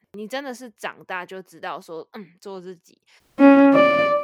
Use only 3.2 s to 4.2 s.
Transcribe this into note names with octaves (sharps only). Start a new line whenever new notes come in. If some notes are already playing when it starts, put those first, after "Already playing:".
C#4
D5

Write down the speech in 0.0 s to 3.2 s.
你真的是长大就知道说，嗯，做自己